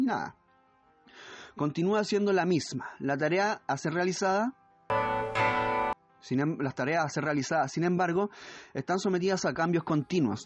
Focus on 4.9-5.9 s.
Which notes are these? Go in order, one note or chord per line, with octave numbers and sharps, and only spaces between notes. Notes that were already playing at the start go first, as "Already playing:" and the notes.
Already playing: A2 F#3 B3 D4
A2 F#3 B3 D4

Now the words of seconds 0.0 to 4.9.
nada, continúa siendo la misma. La tarea a ser realizada